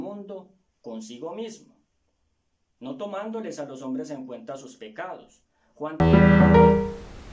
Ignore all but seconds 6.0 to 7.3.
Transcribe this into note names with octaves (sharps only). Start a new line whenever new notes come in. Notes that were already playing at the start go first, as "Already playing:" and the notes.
Already playing: E2
G3
E2
A#4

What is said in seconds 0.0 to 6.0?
mundo consigo mismo, no tomándoles a los hombres en cuenta sus pecados, Juan